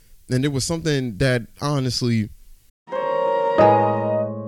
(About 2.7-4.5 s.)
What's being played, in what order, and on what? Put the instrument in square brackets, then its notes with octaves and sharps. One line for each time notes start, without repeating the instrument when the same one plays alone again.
[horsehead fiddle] A#4 A#5 [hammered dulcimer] C5 C#5
[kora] A2 G#3 [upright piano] B4 D#5